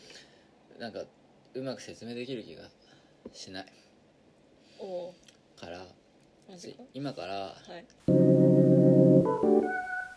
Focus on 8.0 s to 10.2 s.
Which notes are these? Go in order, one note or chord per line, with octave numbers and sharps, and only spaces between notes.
C#3 F3 F#3 C4 D#4
A4 B4
A3 D4 F#4 G4
F#5